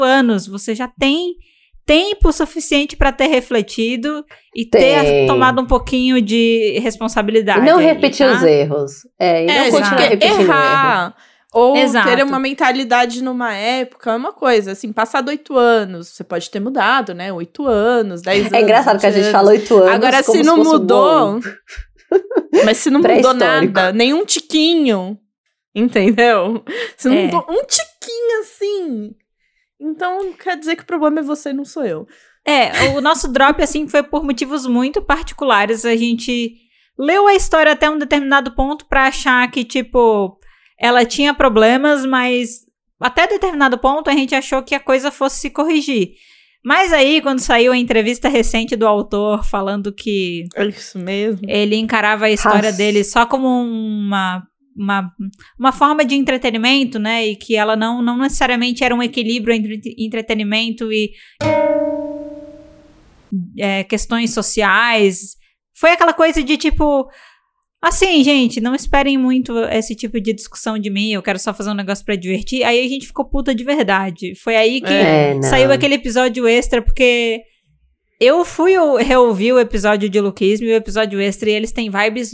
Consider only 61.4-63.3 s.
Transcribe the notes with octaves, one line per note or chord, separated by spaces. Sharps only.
D4 D#4